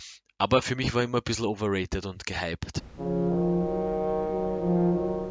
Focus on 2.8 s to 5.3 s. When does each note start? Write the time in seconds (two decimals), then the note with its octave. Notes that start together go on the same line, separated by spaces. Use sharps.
2.98 C#3 F3
3.31 D#3
3.62 F#3
4.28 F#3
4.61 F3
4.93 D#3 F#3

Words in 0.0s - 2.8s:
Aber für mich war immer ein bisschen overrated und gehypt.